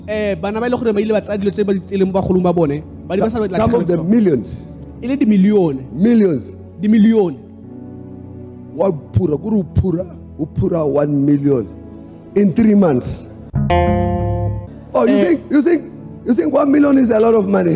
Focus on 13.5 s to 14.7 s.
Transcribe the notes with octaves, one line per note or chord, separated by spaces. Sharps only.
E1 C#3 G#3
E2 F3
C#2 G2 G#3
C2 G#2